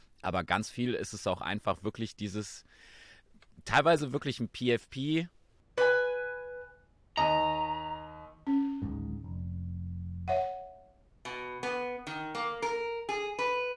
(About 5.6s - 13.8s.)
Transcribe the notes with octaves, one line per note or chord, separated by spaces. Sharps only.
B4 G#5
D#2 D#5 A#5
C#4
D1 G#1 G#2
F1
C#5 E5 F#5
B2
B3
D#3
A#3
A#4
G#4
B4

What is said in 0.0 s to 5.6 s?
Aber ganz viel ist es auch einfach wirklich dieses, teilweise wirklich ein PFP,